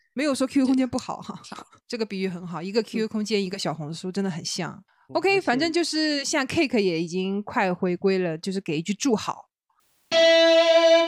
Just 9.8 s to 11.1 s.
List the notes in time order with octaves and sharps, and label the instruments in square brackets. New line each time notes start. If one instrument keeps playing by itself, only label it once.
[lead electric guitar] E4